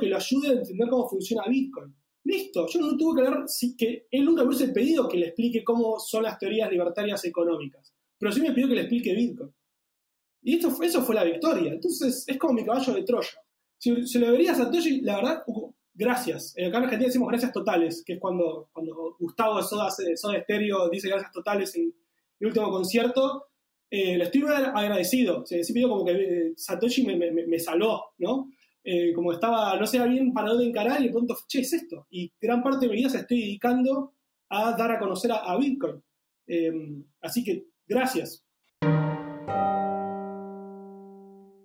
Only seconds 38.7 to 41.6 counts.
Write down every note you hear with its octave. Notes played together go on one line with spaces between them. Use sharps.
D#3 D4 A#4
G3 D#5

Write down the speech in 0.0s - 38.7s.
que lo ayude a entender cómo funciona Bitcoin. Listo, yo no tuve que ver, que él nunca me hubiese pedido que le explique cómo son las teorías libertarias económicas, pero sí me pidió que le explique Bitcoin. Y esto, eso fue la victoria. Entonces es como mi caballo de Troya. Si, se lo verías a Satoshi, la verdad, uh, gracias. Acá en Argentina decimos gracias totales, que es cuando, cuando Gustavo Soda, Soda Stereo dice gracias totales en el último concierto eh, le estoy agradecido. Se pidió como que eh, Satoshi me, saló, ¿no? Eh, como estaba, no sé, bien parado de encarar y de pronto, che, es esto. Y gran parte de mi vida se estoy dedicando a dar a conocer a, Bitcoin. Em, así que, gracias.